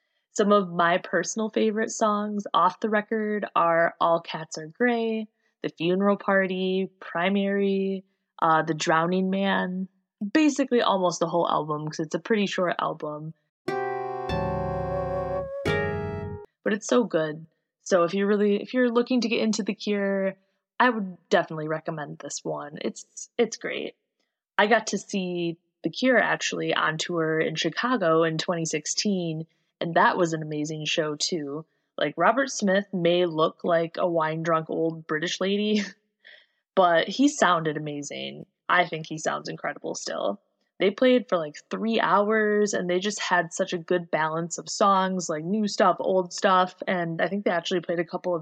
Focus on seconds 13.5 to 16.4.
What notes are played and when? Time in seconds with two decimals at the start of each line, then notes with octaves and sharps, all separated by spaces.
13.68 C3 C4 F#4 G4
14.29 C#2 G#2 E3 C#5 A5
15.65 F1 G2 D#3 G#4 A#4 E5 D6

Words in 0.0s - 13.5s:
Some of my personal favorite songs off the record are All Cats Are Gray, The Funeral Party, Primary, uh, The Drowning Man. Basically, almost the whole album because it's a pretty short album,